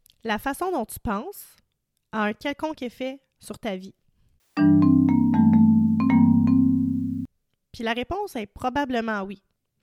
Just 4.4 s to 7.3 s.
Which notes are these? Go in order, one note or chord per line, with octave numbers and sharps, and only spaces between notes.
G2 E3 G3 D4
C4
A#3
G2 E3 G3 A3
A3
C4
G2 E3 G3 A#3
C4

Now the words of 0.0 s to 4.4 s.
la façon dont tu penses a un quelconque effet sur ta vie?